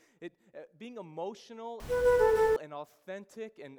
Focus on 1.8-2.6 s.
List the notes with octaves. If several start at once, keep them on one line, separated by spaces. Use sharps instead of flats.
B4
B4
A4
A4